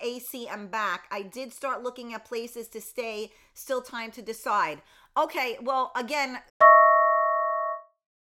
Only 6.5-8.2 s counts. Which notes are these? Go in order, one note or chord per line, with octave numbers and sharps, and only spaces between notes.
D#5 E5 C#6 E6 A#6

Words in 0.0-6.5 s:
AC and back. I did start looking at places to stay. Still time to decide. Okay, well, again,